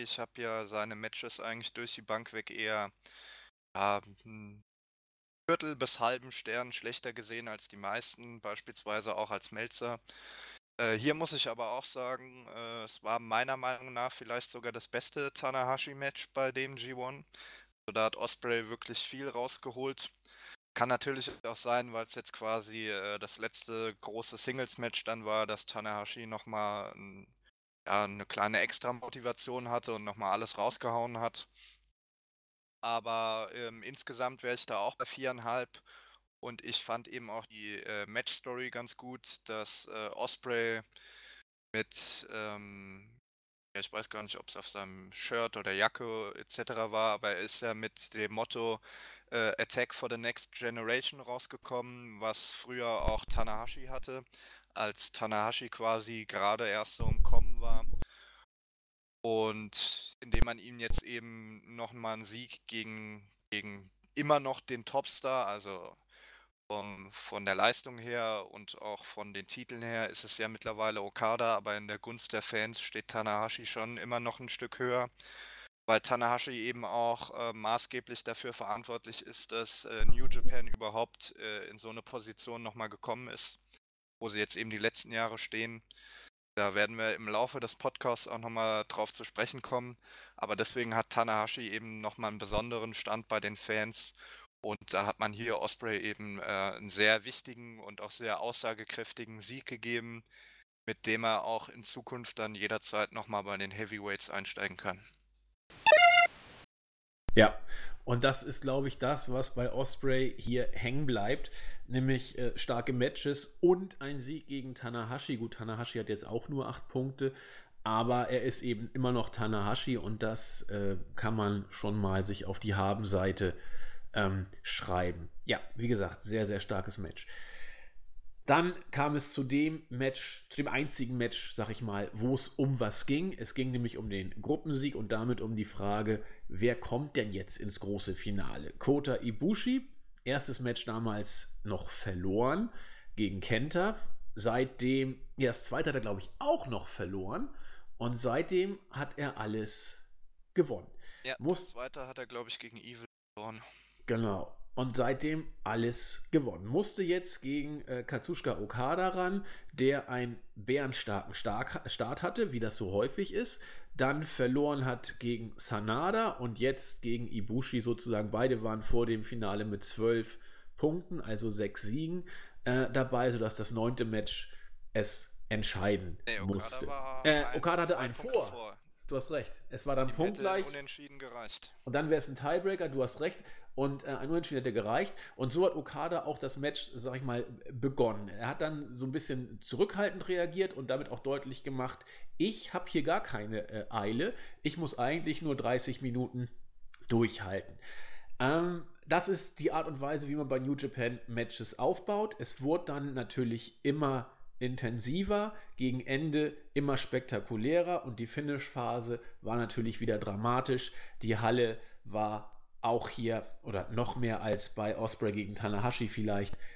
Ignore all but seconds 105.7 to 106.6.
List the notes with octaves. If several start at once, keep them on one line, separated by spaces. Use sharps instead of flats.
A5
D#5
F5